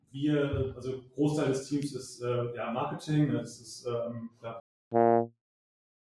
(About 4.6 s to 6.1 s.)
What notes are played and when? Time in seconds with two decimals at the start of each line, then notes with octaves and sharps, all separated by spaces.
4.94 A#2